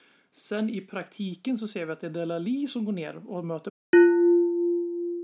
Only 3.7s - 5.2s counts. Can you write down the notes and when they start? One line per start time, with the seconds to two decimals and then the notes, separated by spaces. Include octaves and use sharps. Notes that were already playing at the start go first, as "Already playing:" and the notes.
3.93 F4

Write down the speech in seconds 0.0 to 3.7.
Sen i praktiken så ser vi att det är Delali som går ner och möter